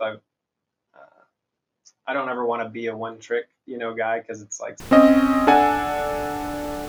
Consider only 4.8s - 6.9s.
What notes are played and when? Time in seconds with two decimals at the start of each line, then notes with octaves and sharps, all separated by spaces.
4.91 C4 C#4 D#5
5.47 D4 A4 F#5 G#5